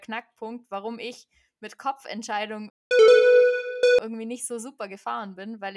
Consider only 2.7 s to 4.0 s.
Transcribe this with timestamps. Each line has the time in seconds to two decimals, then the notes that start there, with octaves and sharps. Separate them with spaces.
2.91 B4
2.99 A4
3.08 B4
3.83 B4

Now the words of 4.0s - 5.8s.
irgendwie nicht so super gefahren bin, weil